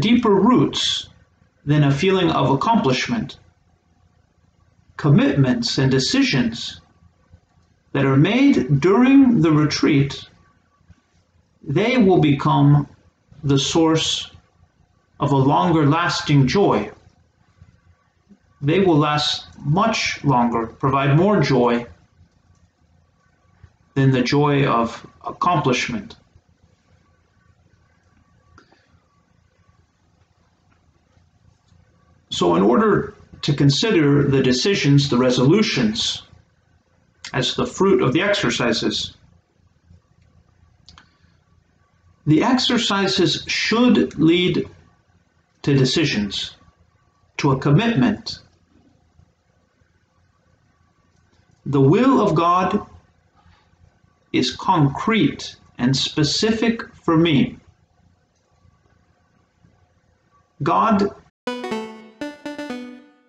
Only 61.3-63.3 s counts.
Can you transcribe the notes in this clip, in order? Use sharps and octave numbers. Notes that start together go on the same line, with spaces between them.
B3 B4
F#4
A3 A4
D4
D4
D4
B3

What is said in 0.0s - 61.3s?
deeper roots than a feeling of accomplishment. Commitments and decisions that are made during the retreat, they will become the source of a longer lasting joy. They will last much longer, provide more joy than the joy of accomplishment. So, in order to consider the decisions, the resolutions, as the fruit of the exercises, the exercises should lead to decisions, to a commitment. The will of God is concrete and specific for me. God